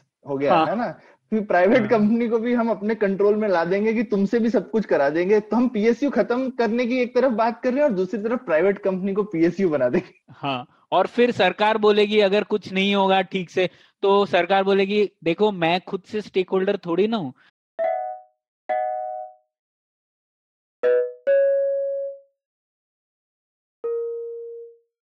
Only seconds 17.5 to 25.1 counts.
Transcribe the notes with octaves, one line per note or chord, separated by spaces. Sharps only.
E5
D#5 F#5
D#5 F#5
B4 D#5
C#5
A#4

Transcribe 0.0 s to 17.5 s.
हो गया हाँ। है ना? फिर प्राइवेट हाँ। कंपनी को भी हम अपने कंट्रोल में ला देंगे कि तुमसे भी सब कुछ करा देंगे। तो हम पीएसयू खत्म करने की एक तरफ़ बात कर रहे हैं और दूसरी तरफ़ प्राइवेट कंपनी को पीएसयू बना देंगे। हाँ और फिर सरकार बोलेगी अगर कुछ नहीं होगा ठीक से तो सरकार बोलेगी देखो मैं खुद से स्टेक होल्डर थोड़ी ना हूँ।